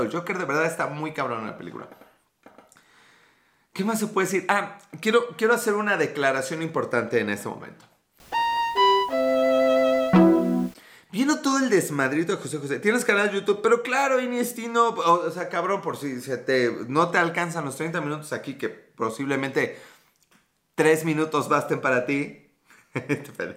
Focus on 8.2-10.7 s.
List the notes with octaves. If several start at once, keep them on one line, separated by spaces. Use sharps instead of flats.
A#5
G4 B5
C4 E5
F#3 B3 E4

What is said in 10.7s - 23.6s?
Viendo todo el desmadrito de José José. Tienes canal de YouTube, pero claro, Iniestino, o, sea, cabrón, por si no te alcanzan los 30 minutos aquí, que posiblemente 3 minutos basten para ti.